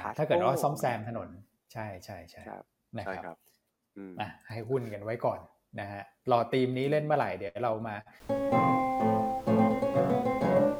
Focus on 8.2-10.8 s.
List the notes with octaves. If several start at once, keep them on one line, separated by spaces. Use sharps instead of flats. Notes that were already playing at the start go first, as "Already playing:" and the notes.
C#4
F2 C3 D#3 C4
A2 F3 A3
A2 F3 A3 C#4
C4
C4
C#4
F#2 C#3 E3 G#3
B3
C4
F#2 C#3 E3 G#3 C#4
D4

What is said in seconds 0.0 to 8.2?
ถ้าเกิดว่าซ่อมแซมถนนใช่ใช่ใช่นะครับอะให้หุ้นกันไว้ก่อนนะฮะรอทีมนี้เล่นเมื่อไหร่เดี๋ยวเรามา